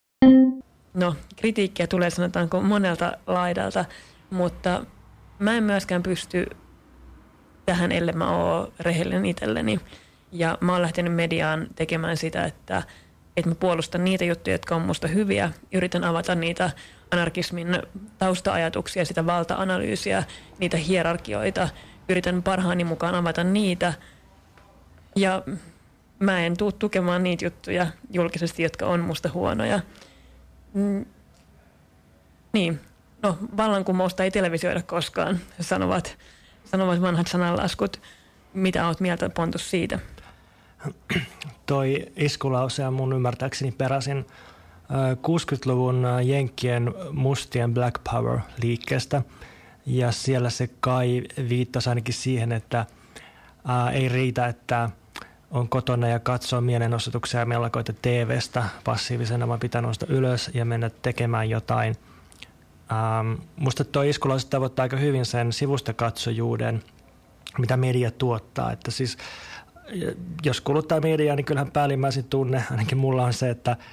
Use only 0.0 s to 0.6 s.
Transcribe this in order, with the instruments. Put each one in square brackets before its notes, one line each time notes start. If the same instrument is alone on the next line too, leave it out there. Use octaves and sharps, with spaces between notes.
[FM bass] C4